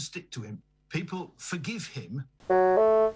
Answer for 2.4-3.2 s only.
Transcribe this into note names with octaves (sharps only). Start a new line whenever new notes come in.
F#3
A3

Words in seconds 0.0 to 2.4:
stick to him. People forgive him